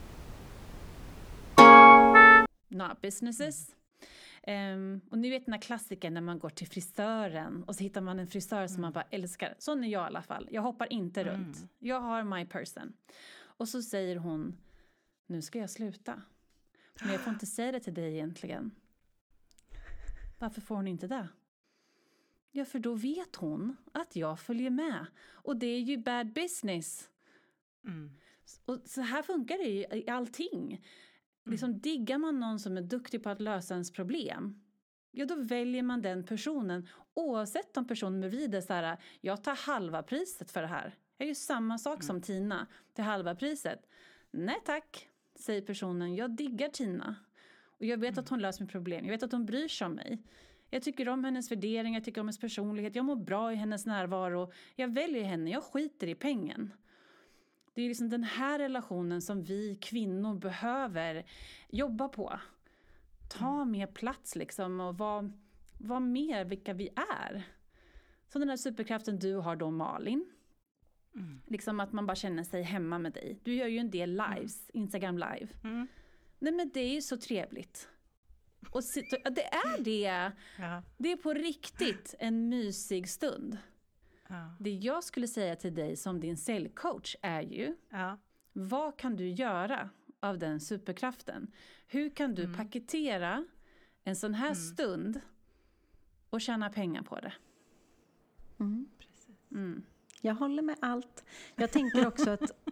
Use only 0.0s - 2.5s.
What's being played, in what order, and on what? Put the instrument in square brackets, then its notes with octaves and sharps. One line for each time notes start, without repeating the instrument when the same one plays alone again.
[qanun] A#3 C#4 G#4 [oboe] C#6
[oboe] A4